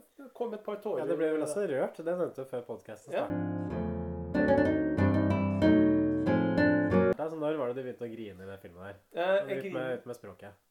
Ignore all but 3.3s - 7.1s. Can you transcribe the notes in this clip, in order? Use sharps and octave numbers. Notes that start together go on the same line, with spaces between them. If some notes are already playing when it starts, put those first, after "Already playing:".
Already playing: G#2 F3 G#3 C4 D4
E2 C#3 F3 A3
D2 D3 F#3 A3 C4 D4
C#4
D4
D#4
G2 E3 G3 C4 D4
D#4
E4
E2 B2 F#3 A3 D#4
A2 F3 G#3 C4
D4
A#2 F#3 A#3 C#4